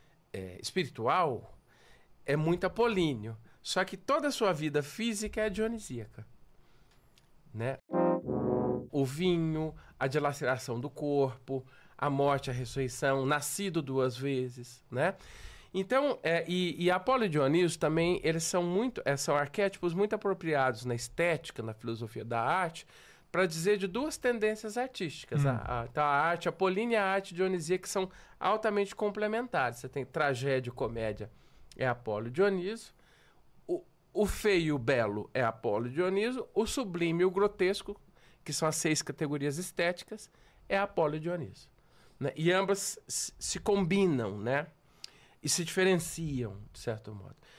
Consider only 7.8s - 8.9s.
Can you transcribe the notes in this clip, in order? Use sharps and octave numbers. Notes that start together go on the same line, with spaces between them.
F3 G3 C4 D#4
D2 G#2 B2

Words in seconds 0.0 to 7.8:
é, espiritual, é muito apolíneo. Só que toda a sua vida física é dionisíaca. Né?